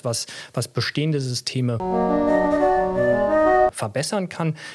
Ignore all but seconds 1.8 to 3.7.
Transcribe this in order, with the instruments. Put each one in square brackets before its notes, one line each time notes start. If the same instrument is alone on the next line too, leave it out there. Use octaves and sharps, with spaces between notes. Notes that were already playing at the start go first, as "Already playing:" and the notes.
Already playing: [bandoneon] F#3
[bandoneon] A#3 [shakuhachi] D#5
[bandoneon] D4
[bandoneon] F#3 [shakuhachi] D#5
[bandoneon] D4
[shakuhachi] D#5
[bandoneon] F#4 [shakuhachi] D5
[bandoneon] F#3
[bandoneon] B2 [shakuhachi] D5
[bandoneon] G#3
[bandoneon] D#4 [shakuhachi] D#5
[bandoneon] F#4